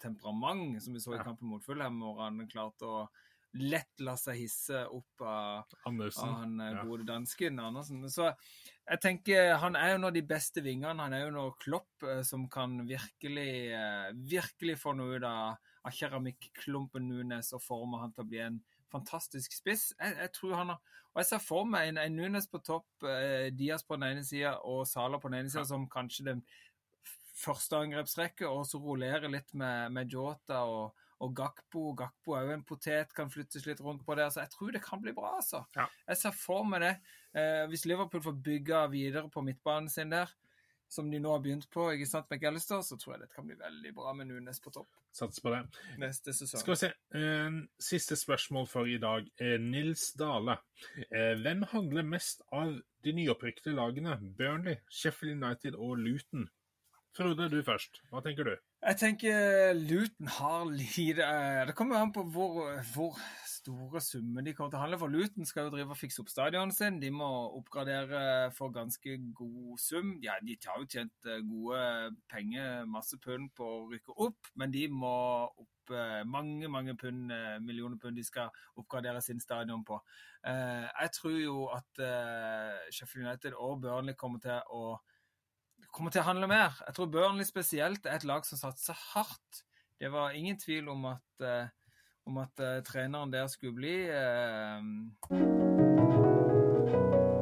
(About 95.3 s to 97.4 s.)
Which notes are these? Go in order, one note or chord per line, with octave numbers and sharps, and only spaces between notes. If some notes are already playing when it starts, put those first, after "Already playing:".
Already playing: F#3 C#4
A#3 D#4
F#3 C#4
C#3 D#4
B2 E4
B2 G#4
F#4
B3
G#4
B2
B3 A#4
F#2 B4
B3 C#5